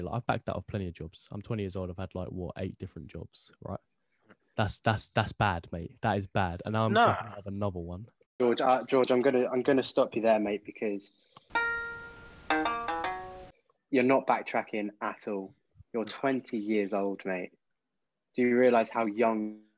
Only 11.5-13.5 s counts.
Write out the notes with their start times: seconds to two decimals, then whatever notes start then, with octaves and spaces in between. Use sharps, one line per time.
11.55 A#4
12.50 D#3
12.65 A#3
12.88 E3
13.04 F#3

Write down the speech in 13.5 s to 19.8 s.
you're not backtracking at all. You're 20 years old, mate do you realize how young